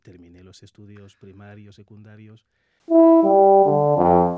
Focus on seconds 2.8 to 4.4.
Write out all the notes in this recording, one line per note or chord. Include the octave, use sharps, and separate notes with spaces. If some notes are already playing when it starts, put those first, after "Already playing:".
E4
G3
D3
F2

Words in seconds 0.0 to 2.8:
terminé los estudios primarios, secundarios